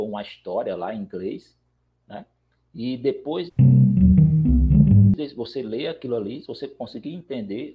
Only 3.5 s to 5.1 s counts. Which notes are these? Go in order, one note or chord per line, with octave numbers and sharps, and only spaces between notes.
C3 G3 A#3
D#1 C#2 F#3
D#3
C2 A#3 B3
D3 F3 F#3 G#3
G#2 G3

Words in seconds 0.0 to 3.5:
ou uma história lá em inglês, né, e depois